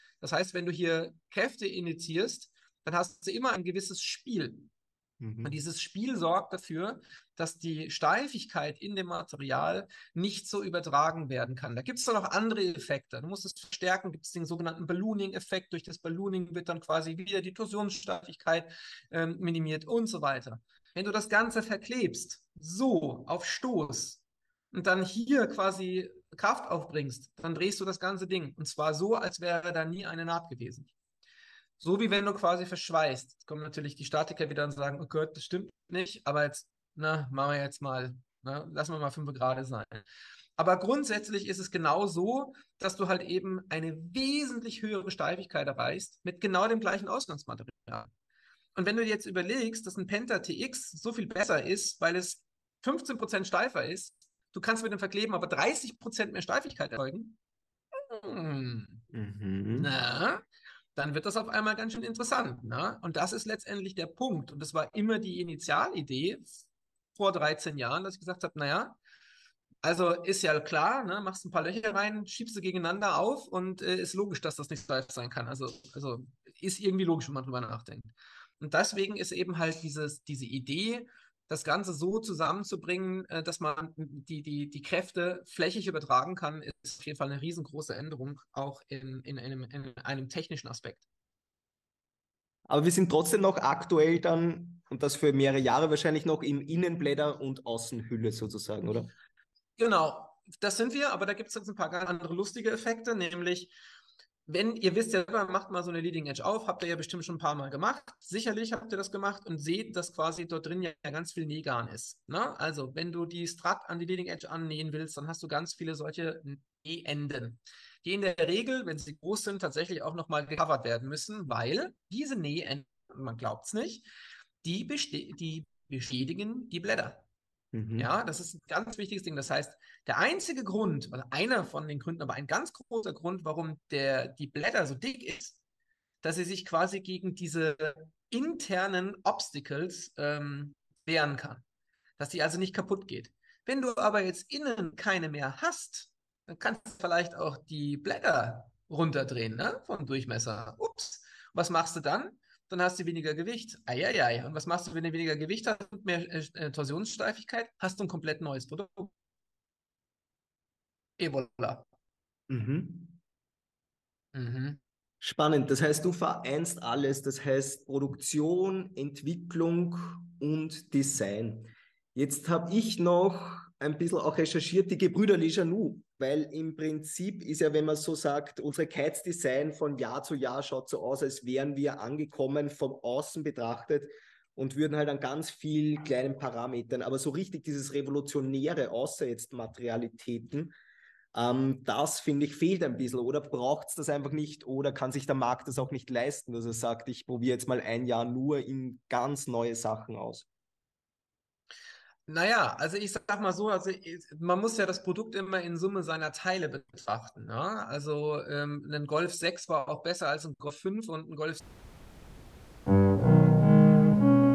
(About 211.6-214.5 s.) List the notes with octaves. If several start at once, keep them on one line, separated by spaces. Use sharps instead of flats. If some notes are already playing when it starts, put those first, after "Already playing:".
G2
B1 D#3
D#3 G#3
B2 C#4